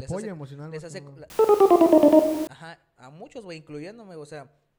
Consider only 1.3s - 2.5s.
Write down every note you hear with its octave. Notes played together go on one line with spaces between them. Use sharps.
A4
G#4
G4
F4
E4
D#4
D4
D#4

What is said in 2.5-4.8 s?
ajá, a muchos, güey, incluyéndome, o sea,